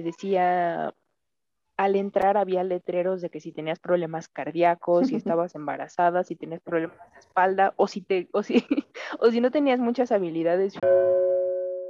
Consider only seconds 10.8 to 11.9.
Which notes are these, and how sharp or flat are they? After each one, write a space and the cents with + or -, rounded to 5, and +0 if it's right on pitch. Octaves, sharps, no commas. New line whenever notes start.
F#4 +0 C#5 -25 E5 +25